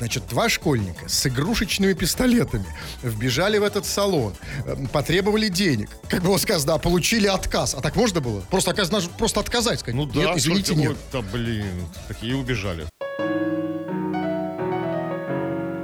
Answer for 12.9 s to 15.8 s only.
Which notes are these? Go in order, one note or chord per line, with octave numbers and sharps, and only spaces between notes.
C#5
G#2 E3 C#5
F#2 D#3 F#3
F#5
E5
E2 B2 F#3
F#5
E5
D#5
C#5
F#2 C#3 E3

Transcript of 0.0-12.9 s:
Значит, два школьника с игрушечными пистолетами вбежали в этот салон, э, потребовали денег. Как было сказано, получили отказ. А так можно было? Просто, оказывается, просто отказать. Сказать, Ну да, нет, извините, только, нет. Да, блин, такие убежали.